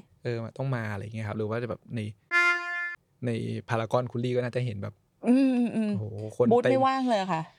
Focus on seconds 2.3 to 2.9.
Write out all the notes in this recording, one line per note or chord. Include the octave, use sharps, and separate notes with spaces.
F4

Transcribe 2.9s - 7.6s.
ในพารากอนคุลี่ก็น่าจะเห็นแบบอืมอืมอืมโหคนบูธเต็ไม่มว่างเลยค่ะ